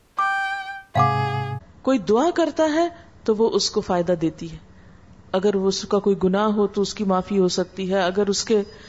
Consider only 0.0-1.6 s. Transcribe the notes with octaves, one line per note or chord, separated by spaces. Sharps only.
G5 D6
G#2 C3 G#4 F5 F#5 D6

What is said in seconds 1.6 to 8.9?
کوئی دعا کرتا ہے تو وہ اس کو فائدہ دیتی ہے۔ اگر وہ اس کا کوئی گناہ ہو تو اس کی معافی ہو سکتی ہے۔ اگر اس کے